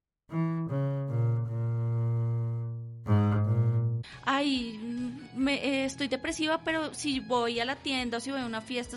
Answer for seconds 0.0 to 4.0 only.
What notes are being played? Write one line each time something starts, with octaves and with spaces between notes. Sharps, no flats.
E3
C#3
A#2
A#2
G#2
A#2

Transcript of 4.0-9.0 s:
ay, me, eh, estoy depresiva, pero si voy a la tienda o si voy a una fiesta,